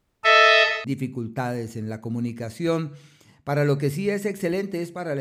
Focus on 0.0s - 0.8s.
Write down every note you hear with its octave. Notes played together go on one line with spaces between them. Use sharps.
A4 D#5 E5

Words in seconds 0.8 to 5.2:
dificultades en la comunicación. Para lo que sí es excelente es para la